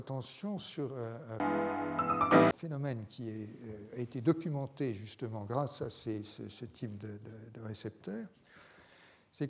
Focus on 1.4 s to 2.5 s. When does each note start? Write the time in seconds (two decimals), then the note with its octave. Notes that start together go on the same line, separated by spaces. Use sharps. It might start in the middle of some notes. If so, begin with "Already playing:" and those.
Already playing: G2 E3 G#3 B3
1.99 E6
2.10 D#6
2.21 D6
2.31 A2 E3 G3 B3 D#4 D6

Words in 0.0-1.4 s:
attention sur un,